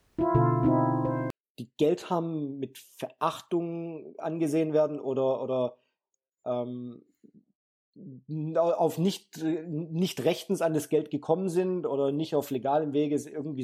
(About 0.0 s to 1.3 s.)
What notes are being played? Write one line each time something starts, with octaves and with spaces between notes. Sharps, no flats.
E4 F4
B2 D3 F4 A4
C4 D#4 E4
C5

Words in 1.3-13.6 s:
die Geld haben, mit Verachtung angesehen werden oder oder ähm, auf nicht, nicht rechtens an das Geld gekommen sind oder nicht auf legalem Wege irgendwie